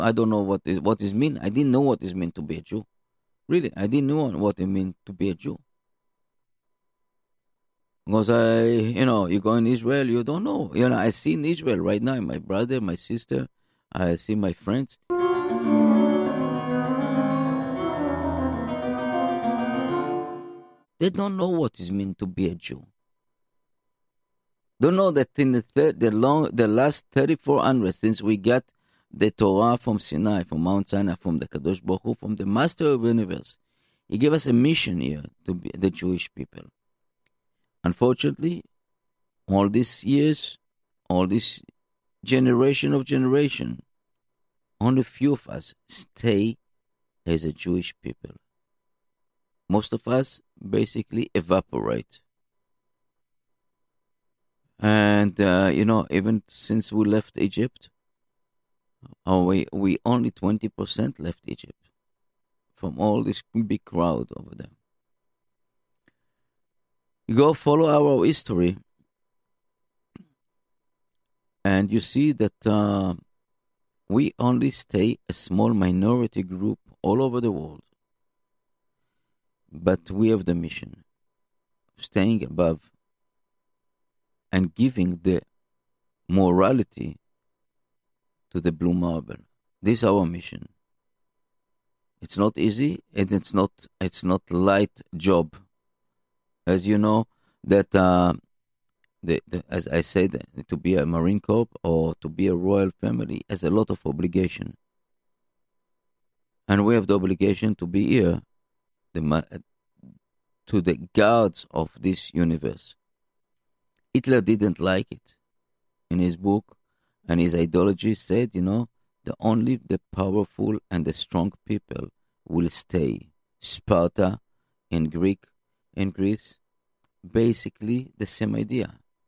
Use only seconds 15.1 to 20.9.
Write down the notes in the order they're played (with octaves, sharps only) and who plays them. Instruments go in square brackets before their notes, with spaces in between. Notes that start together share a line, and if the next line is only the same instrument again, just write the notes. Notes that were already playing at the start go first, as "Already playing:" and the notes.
Already playing: [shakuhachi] F4
[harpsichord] F#3
D4
A#3
[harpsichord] A2 [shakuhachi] D4
[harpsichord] A2
[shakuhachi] C#4
[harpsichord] F#3 [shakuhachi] D4
[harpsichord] F#3
[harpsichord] D#3 [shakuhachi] C4
[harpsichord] D#3 [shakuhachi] C4
[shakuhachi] B3
[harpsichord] D#3
[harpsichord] D#3 [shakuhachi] B3
[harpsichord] D#3 [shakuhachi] C4
[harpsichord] G#3 [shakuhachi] C#4
[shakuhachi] C4
[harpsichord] D#3
C#4
E2
E2
[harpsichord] F#3 [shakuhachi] E4
[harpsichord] E2 [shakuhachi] D#4
[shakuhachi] D4
[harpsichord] E2 [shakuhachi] C#4
[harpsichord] E2 [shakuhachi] D#4
[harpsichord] E2 [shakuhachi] C4
[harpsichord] E2 [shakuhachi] A#3
[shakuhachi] B3 [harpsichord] D#4
[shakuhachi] B3 [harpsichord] G4
[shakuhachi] B3 [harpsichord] D#4
[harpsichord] F3 [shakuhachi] C4
[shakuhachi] B3 [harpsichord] G4
[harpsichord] A#3 [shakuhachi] B3
[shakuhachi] B3 [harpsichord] D#4
[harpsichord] F3 [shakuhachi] C4
[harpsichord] D3 [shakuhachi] F4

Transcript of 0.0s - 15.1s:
I don't know what is what is mean. I didn't know what is meant to be a Jew. Really, I didn't know what it meant to be a Jew. Because I, you know, you go in Israel, you don't know. You know, I see in Israel right now, my brother, my sister, I see my friends.